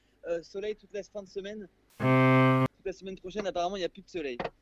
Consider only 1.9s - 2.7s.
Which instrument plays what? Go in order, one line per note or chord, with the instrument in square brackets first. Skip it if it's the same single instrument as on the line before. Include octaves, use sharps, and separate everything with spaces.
[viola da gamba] C3